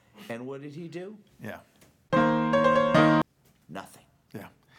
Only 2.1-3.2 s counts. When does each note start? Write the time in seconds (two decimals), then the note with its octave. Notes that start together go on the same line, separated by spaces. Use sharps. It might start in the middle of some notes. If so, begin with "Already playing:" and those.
2.13 D#3 A#3 C5
2.53 C#5
2.64 C5
2.75 C#5
2.94 D#3 A#3 D#5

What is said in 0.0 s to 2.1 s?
And what did he do? Yeah.